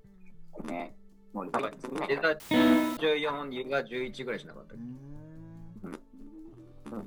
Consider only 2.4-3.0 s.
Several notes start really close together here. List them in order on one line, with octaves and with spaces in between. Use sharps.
D#4 B3 E4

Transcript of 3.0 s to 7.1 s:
14、ユガ11ぐらいじゃなかった。っうーん。